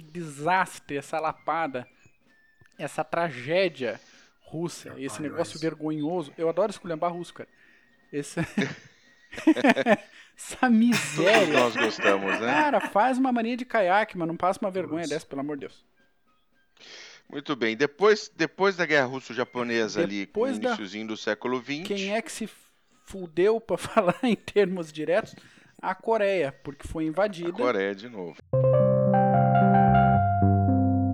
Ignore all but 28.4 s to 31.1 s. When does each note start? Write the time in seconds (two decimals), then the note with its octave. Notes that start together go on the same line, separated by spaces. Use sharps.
28.53 C3 C5
28.64 C5
28.73 D5
28.80 G3
29.07 G3
29.14 G5
29.34 C3 F5
29.55 F5
29.61 G3
29.74 G5
29.88 C2
29.94 F5
30.15 G2
30.42 G2
30.68 C4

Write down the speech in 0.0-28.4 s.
desastre, essa lapada, essa tragédia russa, Trapalhões. esse negócio vergonhoso. Eu adoro esculhambar russo, cara. Esse... essa Todos miséria. nós gostamos, né? Cara, faz uma mania de caiaque, mas não passa uma vergonha Nossa. dessa, pelo amor de Deus. Muito bem. Depois, depois da Guerra Russo-Japonesa ali, no da- iníciozinho do século XX, Quem é que se fudeu, pra falar em termos diretos? A Coreia, porque foi a invadida. Coreia de novo.